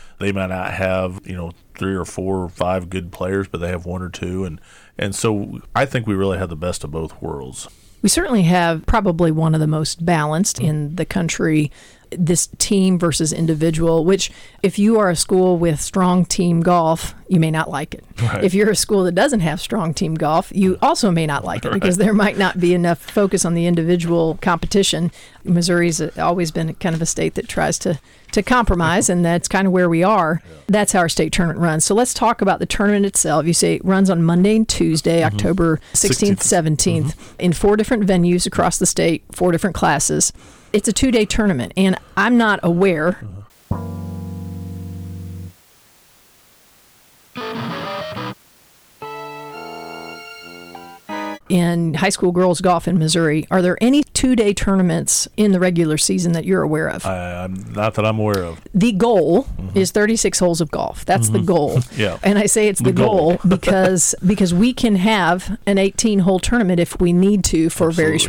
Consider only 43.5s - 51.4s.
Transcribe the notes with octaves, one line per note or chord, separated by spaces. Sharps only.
F#2 E3 A#3
B3 A4
A2 C3 E3 A3 A#3
E3 A3 B3 D4 G4 C#5
G#4 D5 G5
E2 D#5
B2 G3 D#4 B4
D3 A4 E5 B5
E2 F5 F6 C#7
F2
G5 B5
G#2 D#4 G#4 B4 D5 G#6 B6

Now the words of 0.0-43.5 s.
they might not have you know three or four or five good players, but they have one or two, and and so I think we really have the best of both worlds. We certainly have probably one of the most balanced in the country. This team versus individual, which if you are a school with strong team golf, you may not like it. Right. If you're a school that doesn't have strong team golf, you also may not like it because there might not be enough focus on the individual competition. Missouri's always been kind of a state that tries to to compromise, and that's kind of where we are. That's how our state tournament runs. So let's talk about the tournament itself. You say it runs on Monday and Tuesday, mm-hmm. October 16th, 17th, mm-hmm. in four different venues across the state, four different classes. It's a two day tournament, and I'm not aware uh-huh.